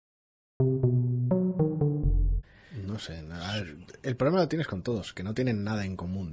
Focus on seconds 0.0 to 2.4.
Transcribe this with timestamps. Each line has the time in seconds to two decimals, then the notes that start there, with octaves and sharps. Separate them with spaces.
0.60 C3
0.83 B2
1.31 F#3
1.59 D#3
1.81 D3
2.04 F1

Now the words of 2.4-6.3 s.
No sé, el problema lo tienes con todos, que no tienen nada en común.